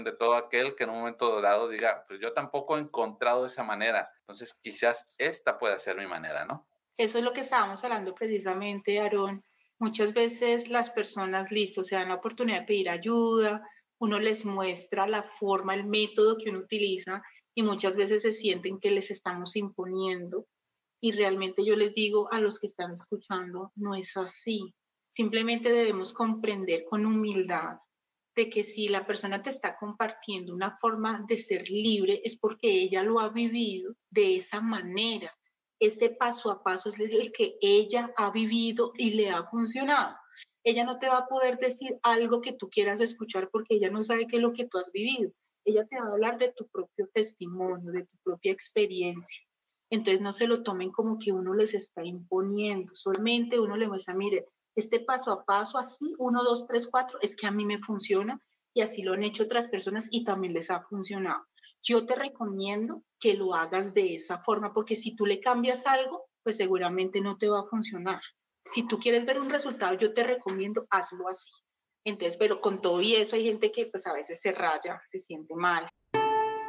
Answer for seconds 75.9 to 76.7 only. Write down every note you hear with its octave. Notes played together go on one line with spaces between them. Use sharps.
A4